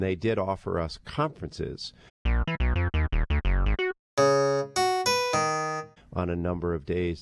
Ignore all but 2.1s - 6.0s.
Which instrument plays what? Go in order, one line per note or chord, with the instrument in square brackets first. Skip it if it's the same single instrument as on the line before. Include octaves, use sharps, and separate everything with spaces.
[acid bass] A#1
E3
B1
F2
D#2
D#1
D2
F#1
G#1
F#4
[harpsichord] C#3
F#4
B4
D#3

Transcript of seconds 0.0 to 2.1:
they did offer us conferences